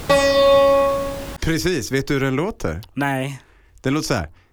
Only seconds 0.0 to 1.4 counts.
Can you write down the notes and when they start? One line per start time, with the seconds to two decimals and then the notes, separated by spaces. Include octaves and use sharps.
0.09 C#4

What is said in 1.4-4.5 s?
Precis, vet du hur den låter? Nej, Den låter så här.